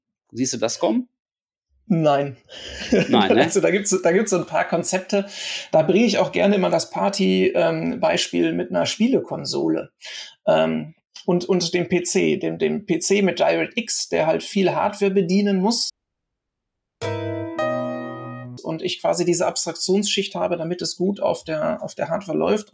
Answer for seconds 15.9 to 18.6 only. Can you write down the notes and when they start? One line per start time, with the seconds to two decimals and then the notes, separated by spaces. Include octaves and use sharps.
17.02 G#2 D#4 E4 A#4 B4
17.59 B2 C#5 D#5 G5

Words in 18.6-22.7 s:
und ich quasi diese Abstraktionsschicht habe, damit es gut auf der, auf der Hardware läuft.